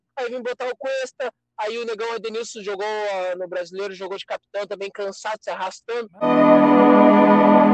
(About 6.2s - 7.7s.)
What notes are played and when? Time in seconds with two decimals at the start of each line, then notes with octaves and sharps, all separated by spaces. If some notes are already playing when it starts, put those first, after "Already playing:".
Already playing: E3 G#3 B3 D4 D#5
6.64 D#5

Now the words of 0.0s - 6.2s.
Aí vem botar o Cuesta, aí o negão Edenilson jogou uh, no brasileiro, jogou de capitão também, cansado, se arrastando.